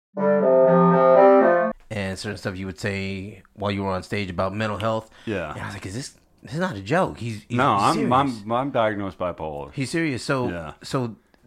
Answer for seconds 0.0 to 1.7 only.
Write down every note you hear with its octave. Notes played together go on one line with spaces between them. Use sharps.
D3 G3
C3 F3
C3 F3
C3 F3
G3 C4
F3 A3